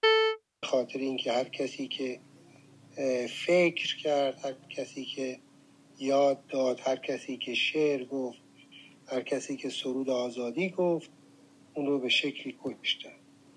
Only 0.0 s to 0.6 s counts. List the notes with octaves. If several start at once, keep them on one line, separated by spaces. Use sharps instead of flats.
A4